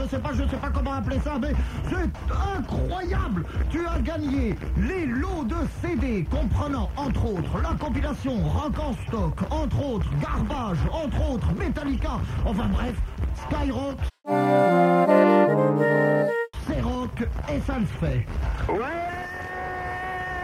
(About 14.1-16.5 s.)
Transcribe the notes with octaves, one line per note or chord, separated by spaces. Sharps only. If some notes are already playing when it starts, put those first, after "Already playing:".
C3 G3 D4 D5 F5
F3 C4 F4
G3 D4 F4 C5 D#5
A#4 D5
D3 G#3 D#4 A#4
C5
A#4 D5
D3 G#3 C4
A#4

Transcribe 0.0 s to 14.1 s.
je sais pas, je sais pas comment appeler ça, mais c'est incroyable. Tu as gagné les lots de CD comprenant, entre autres, la compilation Rock en stock, entre autres, Garbage, entre autres, Metallica, enfin bref, Skyrock,